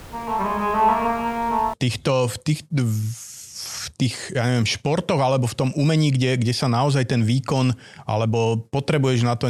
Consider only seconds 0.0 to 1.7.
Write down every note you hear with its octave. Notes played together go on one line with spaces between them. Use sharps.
A#3
A3
G3
G#3
G#3
A3
A#3
A#3
A3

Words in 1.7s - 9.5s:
týchto, v tých, v tých, ja neviem, športoch alebo v tom umení, kde, kde sa naozaj ten výkon, alebo potrebuješ na to